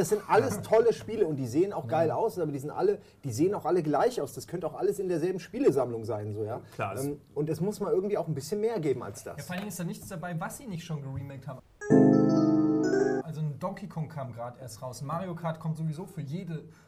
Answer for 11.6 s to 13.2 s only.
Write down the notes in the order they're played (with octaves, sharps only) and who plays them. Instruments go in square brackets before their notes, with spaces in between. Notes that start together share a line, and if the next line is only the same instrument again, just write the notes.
[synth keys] G#4
[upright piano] C3 D#3 G#3 C4 F4 [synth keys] A4
[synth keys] E4
E4
D#4
F#4
G4
G#4